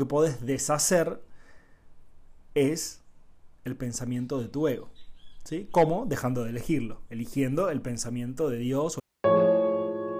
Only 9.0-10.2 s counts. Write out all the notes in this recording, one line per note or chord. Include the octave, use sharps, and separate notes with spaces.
A2 F3 G#3 C#5